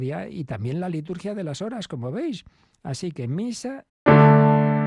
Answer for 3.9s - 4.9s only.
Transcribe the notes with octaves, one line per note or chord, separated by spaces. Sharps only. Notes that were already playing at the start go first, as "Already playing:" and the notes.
D3 A3 D4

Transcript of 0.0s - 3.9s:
día. Y también la liturgia de las horas, como veis. Así que misa